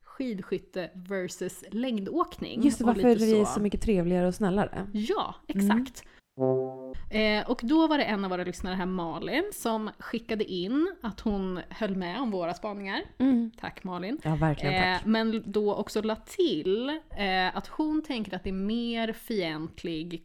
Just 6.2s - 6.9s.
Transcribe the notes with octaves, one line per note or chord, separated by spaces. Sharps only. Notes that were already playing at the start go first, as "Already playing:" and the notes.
C3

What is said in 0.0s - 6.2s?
skidskytte versus längdåkning. Just det, varför är vi så mycket trevligare och snällare. Ja, exakt.